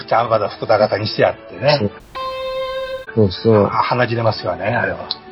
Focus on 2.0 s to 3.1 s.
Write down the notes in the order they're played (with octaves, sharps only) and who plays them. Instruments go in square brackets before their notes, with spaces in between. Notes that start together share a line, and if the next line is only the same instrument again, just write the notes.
[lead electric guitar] C5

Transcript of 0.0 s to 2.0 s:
二型、二型にしてあってそうね。